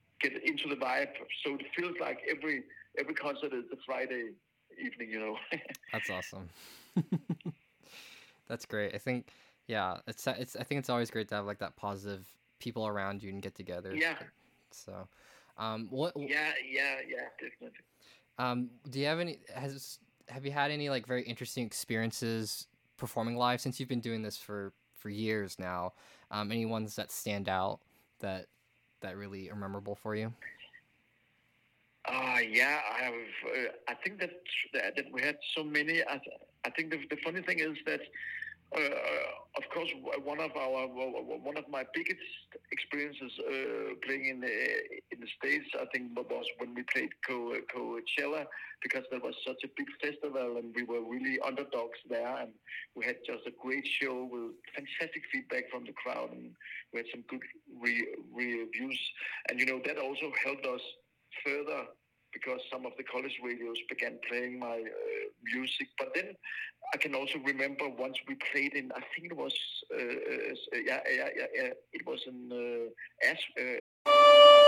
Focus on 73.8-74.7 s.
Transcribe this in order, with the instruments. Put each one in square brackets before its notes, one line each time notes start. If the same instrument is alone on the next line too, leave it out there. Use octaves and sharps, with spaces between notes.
[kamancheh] D5